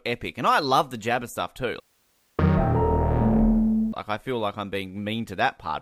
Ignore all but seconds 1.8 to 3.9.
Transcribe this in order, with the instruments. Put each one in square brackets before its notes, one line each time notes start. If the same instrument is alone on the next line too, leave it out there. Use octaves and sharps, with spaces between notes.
[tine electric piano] F2 F#3 [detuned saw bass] D#3
[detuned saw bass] D#1 [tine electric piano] E5 G5
[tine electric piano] A4 A#5
A3